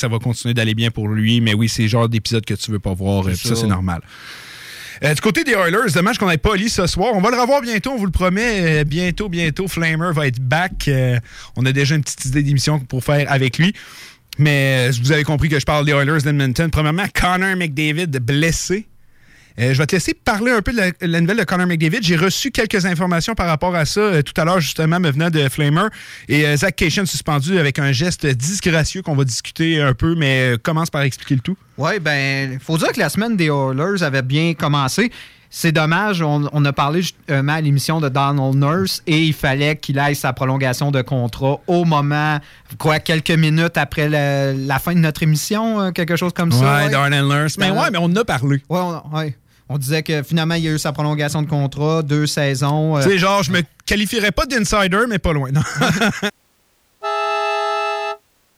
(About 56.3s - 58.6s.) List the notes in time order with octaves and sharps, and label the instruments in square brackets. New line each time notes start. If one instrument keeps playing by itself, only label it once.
[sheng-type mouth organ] G#4 E5 A5 E6